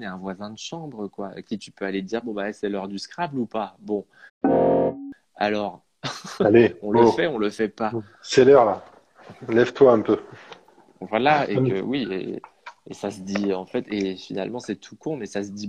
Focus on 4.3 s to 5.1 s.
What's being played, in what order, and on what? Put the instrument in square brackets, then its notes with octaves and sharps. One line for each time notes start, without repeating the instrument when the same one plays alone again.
[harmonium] F2 C3 F3 A#3 [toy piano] C#4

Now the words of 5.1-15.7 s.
alors, allez, on le fait, on le fait pas. C'est l'heure là. Lève-toi un peu. Voilà, et que oui, et, ça se dit en fait, et finalement c'est tout con, mais ça se dit